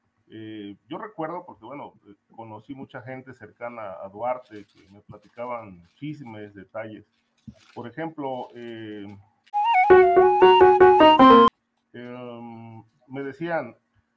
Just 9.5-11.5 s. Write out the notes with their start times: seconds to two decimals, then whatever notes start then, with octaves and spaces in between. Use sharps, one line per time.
9.54 G#5
9.65 A#5
9.74 F#5
9.84 G#5
9.90 F#4
9.97 F#5
10.03 F5
10.16 F#4
10.22 G#5
10.41 F#4 A#5
10.60 F#4 G#5
10.80 F#4 G#5
11.00 D#4 A#5
11.18 C4 C6
11.30 A#3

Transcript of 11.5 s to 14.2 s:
em, me decían